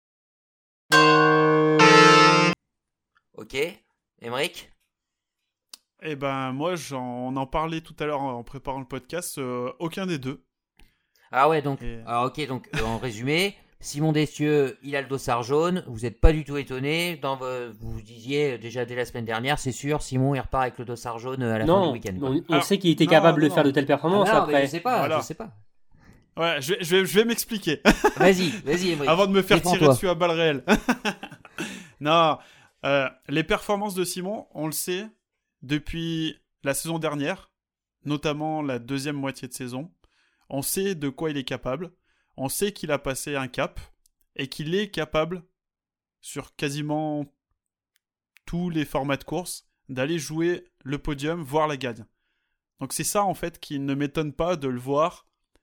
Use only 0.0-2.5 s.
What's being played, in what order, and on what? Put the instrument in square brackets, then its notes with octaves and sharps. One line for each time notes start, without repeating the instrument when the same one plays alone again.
[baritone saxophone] D#3 [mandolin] C5 C#5 F#5
[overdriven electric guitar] F3 [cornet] A4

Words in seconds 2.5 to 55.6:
Ok, Emeric. Et ben moi j'en on en parlais tout à l'heure en préparant le podcast, euh, aucun des deux. Ah ouais, donc, Et- alors ok, donc euh, en résumé, Simon Destieux, il a le dossard jaune. Vous n'êtes pas du tout étonné. Dans vo- vous vous disiez déjà dès la semaine dernière, c'est sûr, Simon il repart avec le dossard jaune à la fin Non, du week-end. quoi. on, on Alors, sait qu'il était non, capable de non. faire de telles performances Ah non, mais après. je sais pas, Voilà. je sais pas. Ouais, je vais, je vais, je vais m'expliquer. Vas-y, vas-y. Avant de me faire tirer dessus à balles réelles. non, euh, les performances de Simon, on le sait, depuis la saison dernière, notamment la deuxième moitié de saison, on sait de quoi il est capable, on sait qu'il a passé un cap, et qu'il est capable, sur quasiment tous les formats de course, d'aller jouer le podium, voire la gagne. Donc c'est ça en fait qui ne m'étonne pas de le voir